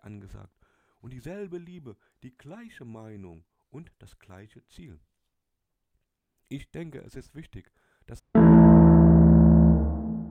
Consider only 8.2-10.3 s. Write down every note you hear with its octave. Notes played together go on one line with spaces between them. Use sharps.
D2 E3 A3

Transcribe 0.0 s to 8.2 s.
angesagt und dieselbe Liebe, die gleiche Meinung und das gleiche Ziel. Ich denke, es ist wichtig, das